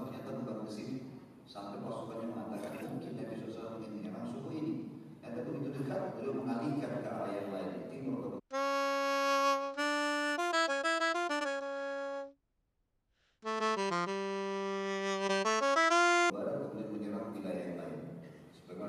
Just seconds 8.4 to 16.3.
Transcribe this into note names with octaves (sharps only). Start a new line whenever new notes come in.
C#4
D4
F4
E4
C#4
E4
E4
F4
D4
D4
C#4
C#4
A3
A3
G3
F3
G3
G3
A3
C#4
E4
F4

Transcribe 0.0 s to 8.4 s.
ternyata bukan ke sini, Sampai pasukannya mengatakan mungkin Nabi SAW ingin menyerang suku ini. Nanti begitu dekat, beliau mengalihkan ke arah yang lain, timur ke